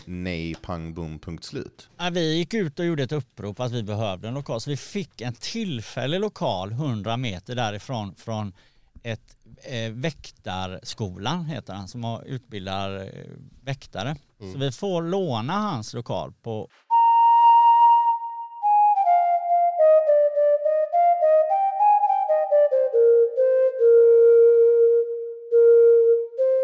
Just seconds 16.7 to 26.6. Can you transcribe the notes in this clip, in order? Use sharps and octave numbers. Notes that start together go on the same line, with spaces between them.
A#5
G#5
G5
F5
F5
D#5
D5
D5
D#5
F5
D#5
G5
G#5
G#5
G5
D#5
D5
C5
A#4
C5
A#4
A#4
C5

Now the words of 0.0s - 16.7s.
nej, pang, bom, punkt slut? Ja, Vi gick ut och gjorde ett upprop att vi behövde en lokal, så vi fick en tillfällig lokal 100 meter därifrån från ett eh, väktarskolan heter han som har, utbildar eh, väktare. Så vi får låna hans lokal på